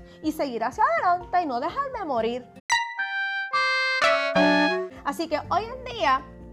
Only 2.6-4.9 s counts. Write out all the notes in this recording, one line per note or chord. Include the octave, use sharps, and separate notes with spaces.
A#5 B6
G5 G6 A6
C5 D6
C#4 D5 E5 F#6
F#3 D4 E5 G#5 D#7
F#4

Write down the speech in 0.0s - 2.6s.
y seguir hacia adelante y no dejarme morir.